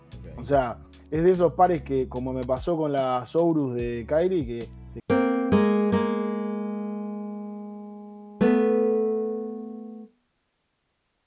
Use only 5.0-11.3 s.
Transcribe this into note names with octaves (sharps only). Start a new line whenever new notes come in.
A#3 C4
G#3 A#3
G#3 A#3
A3 B3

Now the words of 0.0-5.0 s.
O sea, es de esos pares que, como me pasó con la Sourus de Kairi, que te